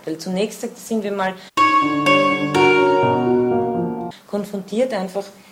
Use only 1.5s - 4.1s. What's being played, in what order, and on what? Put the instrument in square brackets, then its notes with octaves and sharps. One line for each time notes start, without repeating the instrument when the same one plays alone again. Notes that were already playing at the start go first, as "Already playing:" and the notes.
[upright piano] D#4 [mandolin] C#5
[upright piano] D3
[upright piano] G3 [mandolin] C#5
[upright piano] D3
[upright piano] F#4 [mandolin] A#4
[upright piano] C#4
B2
F#4
A#3
F3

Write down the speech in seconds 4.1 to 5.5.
konfrontiert einfach